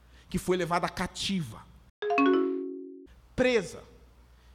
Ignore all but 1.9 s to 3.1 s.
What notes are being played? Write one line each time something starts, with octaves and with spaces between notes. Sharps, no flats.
G#4
F5
C#4
F#4
E4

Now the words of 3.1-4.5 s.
presa